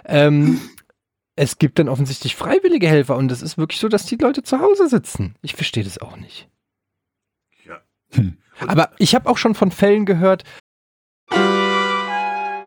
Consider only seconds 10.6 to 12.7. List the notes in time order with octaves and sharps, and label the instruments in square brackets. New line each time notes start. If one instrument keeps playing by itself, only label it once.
[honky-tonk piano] G3 F4 F#4 [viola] B4 B5 [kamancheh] D6
[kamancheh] G#5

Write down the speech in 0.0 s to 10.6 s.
ähm, es gibt dann offensichtlich freiwillige Helfer und es ist wirklich so, dass die Leute zu Hause sitzen. Ich verstehe das auch nicht. Ja. Hm. Aber ich habe auch schon von Fällen gehört,